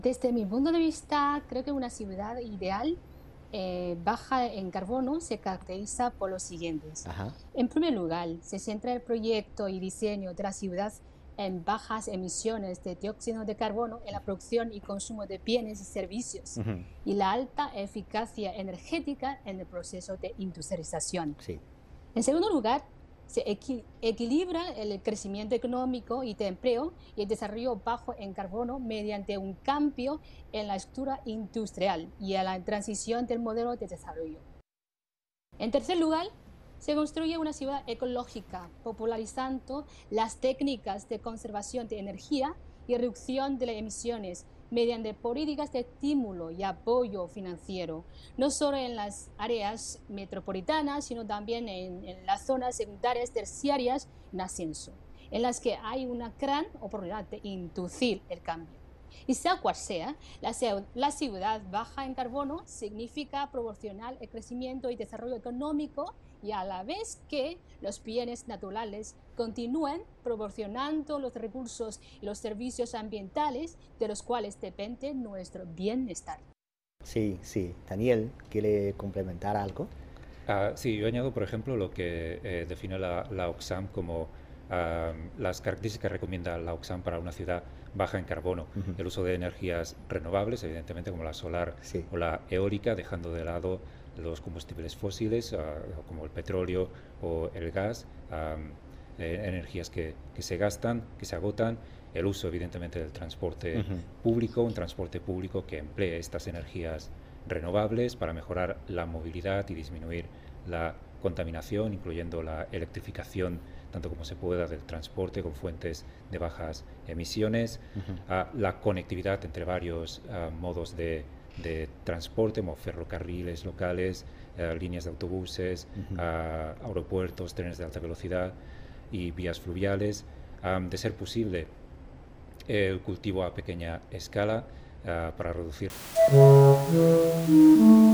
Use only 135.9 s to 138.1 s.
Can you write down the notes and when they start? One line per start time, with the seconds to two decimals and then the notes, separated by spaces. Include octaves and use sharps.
136.16 E5
136.30 C#3
136.87 E3
137.47 D#4
137.78 A3